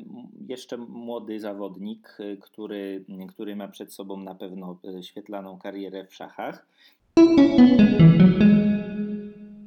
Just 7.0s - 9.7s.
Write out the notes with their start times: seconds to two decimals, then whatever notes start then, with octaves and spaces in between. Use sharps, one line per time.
7.17 E4
7.38 C#4
7.58 B3
7.79 G#3
7.99 E3
8.20 F#3
8.41 G#3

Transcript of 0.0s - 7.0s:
jeszcze młody zawodnik, który, który ma przed sobą na pewno świetlaną karierę w szachach